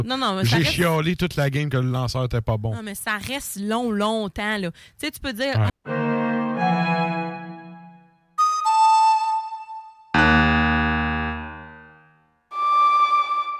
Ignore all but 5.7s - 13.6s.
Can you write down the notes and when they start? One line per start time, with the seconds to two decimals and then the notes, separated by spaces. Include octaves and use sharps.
5.86 D3 D#3 A#3 C5
6.57 E3 F3 F#5 G#5
8.38 D#6
8.65 A5
10.14 D#2 F#6
12.56 D6